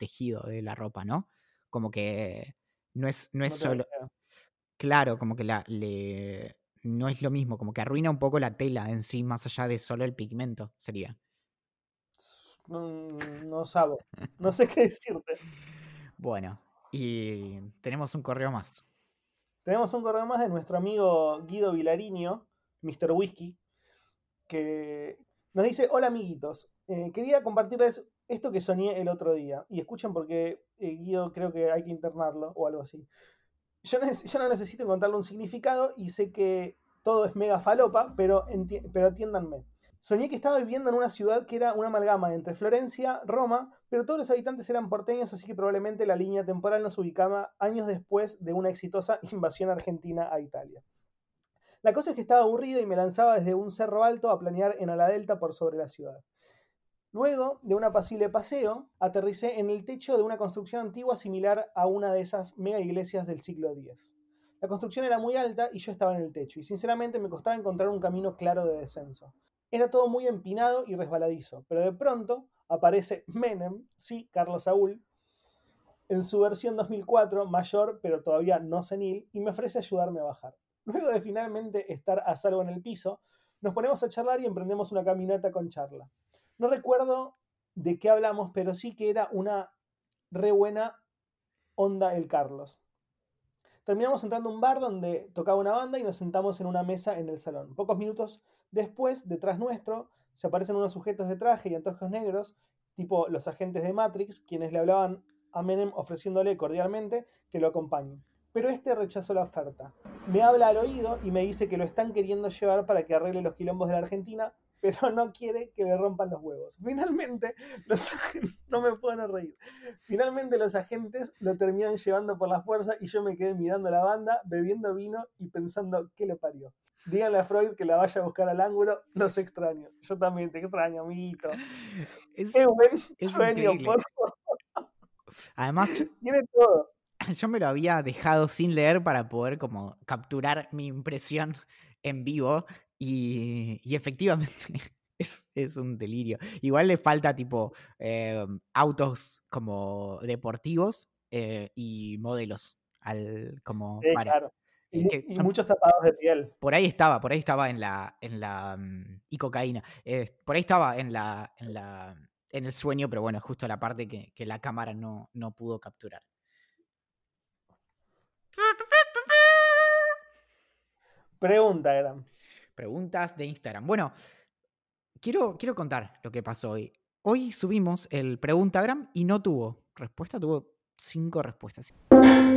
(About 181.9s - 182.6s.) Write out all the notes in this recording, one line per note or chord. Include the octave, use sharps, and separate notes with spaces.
C4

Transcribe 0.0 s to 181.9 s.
tejido de la ropa, ¿no? Como que no es, no es No solo... Claro, como que la, le, no es lo mismo, como que arruina un poco la tela en sí, más allá de solo el pigmento, sería. No, no sabo. No sé qué decirte. Bueno, y tenemos un correo más. Tenemos un correo más de nuestro amigo Guido Vilariño, Mr. Whisky, que nos dice, hola amiguitos, eh, quería compartirles esto que soñé el otro día. Y escuchen porque eh, Guido creo que hay que internarlo o algo así. Yo, no yo no necesito encontrarle un significado y sé que todo es mega falopa, pero, pero atiéndanme. Soñé que estaba viviendo en una ciudad que era una amalgama entre Florencia, Roma, pero todos los habitantes eran porteños, así que probablemente la línea temporal nos ubicaba años después de una exitosa invasión argentina a Italia. La cosa es que estaba aburrido y me lanzaba desde un cerro alto a planear en ala delta por sobre la ciudad. Luego de un apacible paseo, aterricé en el techo de una construcción antigua similar a una de esas mega iglesias del siglo X. La construcción era muy alta y yo estaba en el techo, y sinceramente me costaba encontrar un camino claro de descenso. Era todo muy empinado y resbaladizo, pero de pronto aparece Menem, sí, Carlos Saúl, en su versión 2004, mayor pero todavía no senil, y me ofrece ayudarme a bajar. Luego de finalmente estar a salvo en el piso, nos ponemos a charlar y emprendemos una caminata con charla. No recuerdo de qué hablamos, pero sí que era una re buena onda el Carlos. Terminamos entrando a un bar donde tocaba una banda y nos sentamos en una mesa en el salón. Pocos minutos después, detrás nuestro, se aparecen unos sujetos de traje y antojos negros, tipo los agentes de Matrix, quienes le hablaban a Menem ofreciéndole cordialmente que lo acompañen. Pero este rechazó la oferta. Me habla al oído y me dice que lo están queriendo llevar para que arregle los quilombos de la Argentina, pero no quiere que le rompan los huevos. Finalmente, los agentes, no me pueden reír. Finalmente los agentes lo terminan llevando por la fuerza y yo me quedé mirando la banda, bebiendo vino y pensando qué le parió. Díganle a Freud que la vaya a buscar al ángulo, los extraño. Yo también te extraño, amiguito. Es, qué buen es sueño, increíble. por favor. Además, Tiene todo. yo me lo había dejado sin leer para poder como capturar mi impresión en vivo y, y efectivamente es, es un delirio. Igual le falta tipo eh, autos como deportivos eh, y modelos al como Sí, para- claro. Y, que- y muchos tapados de piel. Por ahí estaba, por ahí estaba en la, en la, mm, y cocaína. Eh, por ahí estaba en la, en la, en el sueño, pero bueno, justo la parte que, que la cámara no, no pudo capturar. Pregunta eran. Preguntas de Instagram. Bueno, quiero, quiero contar lo que pasó hoy. Hoy subimos el Preguntagram y no tuvo respuesta, tuvo cinco respuestas.